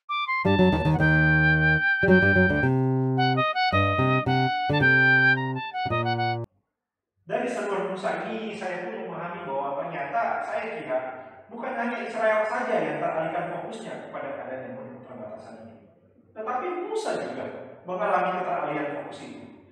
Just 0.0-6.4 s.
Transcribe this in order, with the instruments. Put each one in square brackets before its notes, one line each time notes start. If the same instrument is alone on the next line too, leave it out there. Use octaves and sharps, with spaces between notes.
[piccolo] D6
C6
[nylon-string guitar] G2 G3 [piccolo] A5
[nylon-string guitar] F#2 F#3
D#2 D#3
F#3
D#2 D#3
[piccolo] F#5
[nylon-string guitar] D#2 D#3 [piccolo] G5
[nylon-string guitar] G3
[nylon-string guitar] F#2 F#3 [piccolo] G5
[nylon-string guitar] G2 G3
F#2 F#3
D2 D3
C3
[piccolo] F#5
D#5
F#5
[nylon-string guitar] G2 [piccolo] D#5
[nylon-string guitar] C3
[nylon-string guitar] C3 [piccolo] F#5
[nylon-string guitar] D3 [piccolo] A5
[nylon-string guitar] C3 [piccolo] G5
[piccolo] A#5
A5
F#5
[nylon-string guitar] C3
[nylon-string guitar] A#2 [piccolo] D#5
[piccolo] F#5
F#5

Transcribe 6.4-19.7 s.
Dari Musa ini saya pun memahami bahwa ternyata saya kira bukan hanya Israel saja yang teralihkan fokusnya kepada keadaan yang penuh keterbatasan ini. Tetapi Musa juga mengalami keteralihan fokus itu.